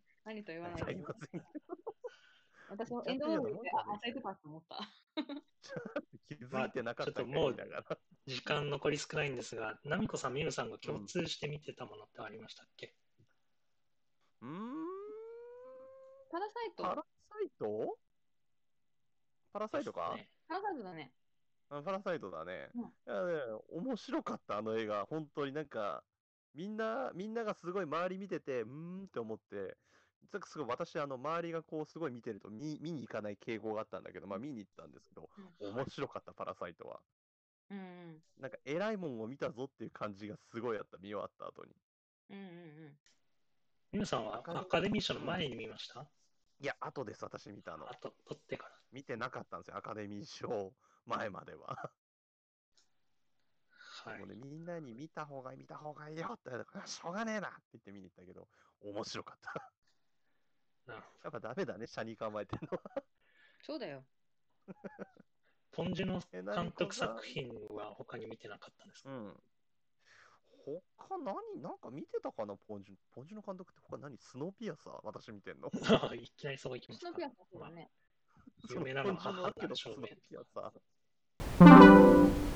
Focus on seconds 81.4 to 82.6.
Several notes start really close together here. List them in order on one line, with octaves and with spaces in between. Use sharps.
F3 D4 C4 G3 B4